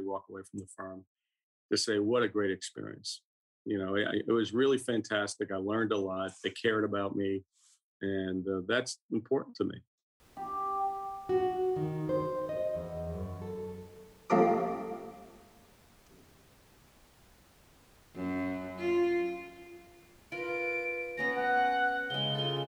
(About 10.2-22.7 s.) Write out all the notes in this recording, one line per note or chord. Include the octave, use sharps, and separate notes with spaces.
G4
F#4
D#3
C5
D#5
E2
F#2
A4
C2 F3 A#3 A4 A#4 D6
F#2
F4
F4 A#4 B4 D7
B3 C#4 A#5 A#6
F#5
C#3 G#3 G7
F4 A4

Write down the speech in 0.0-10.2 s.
walk away from the firm, to say, what a great experience. You know, it, it was really fantastic. I learned a lot. They cared about me. And uh, that's important to me.